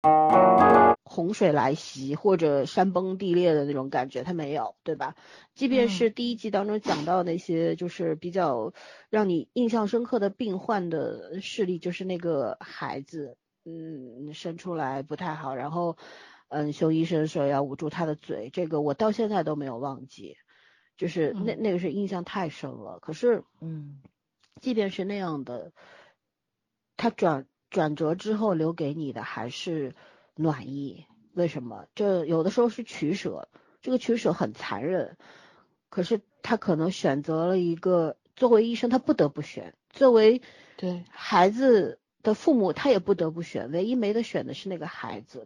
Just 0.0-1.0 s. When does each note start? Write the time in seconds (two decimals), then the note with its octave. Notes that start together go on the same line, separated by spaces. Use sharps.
0.04 D#3
0.29 A#2 E3 F#3
0.58 F#2 E4 G#4
0.70 A#2 D4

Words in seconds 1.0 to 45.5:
洪水来袭或者山崩地裂的那种感觉，他没有，对吧？即便是第一季当中讲到那些，就是比较让你印象深刻的病患的事例，就是那个孩子，嗯，生出来不太好，然后，嗯，熊医生说要捂住他的嘴，这个我到现在都没有忘记，就是那那个是印象太深了。可是，嗯，即便是那样的，他转转折之后留给你的还是。暖意，为什么？这有的时候是取舍，这个取舍很残忍，可是他可能选择了一个作为医生他不得不选，作为对孩子的父母他也不得不选，唯一没得选的是那个孩子。